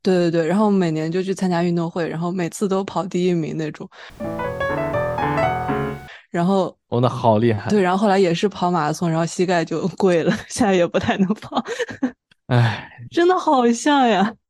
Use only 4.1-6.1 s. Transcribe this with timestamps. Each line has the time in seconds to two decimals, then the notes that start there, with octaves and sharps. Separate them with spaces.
4.20 A2 E3 D5
4.39 B4
4.44 E1 C#5
4.60 C#5
4.69 E2 D3
4.77 E5
4.93 E1 D5
5.18 E2 D3 G#5
5.37 E5
5.42 E1 F#5
5.68 D2 C#3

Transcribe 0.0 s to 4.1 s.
对对对，然后每年就去参加运动会，然后每次都跑第一名那种。